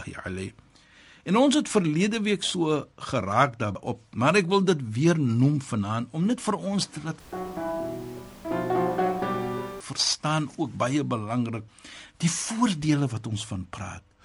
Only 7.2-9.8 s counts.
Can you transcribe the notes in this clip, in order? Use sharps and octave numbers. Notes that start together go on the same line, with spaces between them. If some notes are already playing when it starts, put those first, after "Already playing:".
F#3 F#4
G3
E3 E4
B2
G3
E4
B2 F3 F4
F#4
F3 F4
G3
F#3 F#4
B2 G3 G4
G3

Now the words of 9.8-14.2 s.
verstaan ook baie belangrik die voordele wat ons van praat.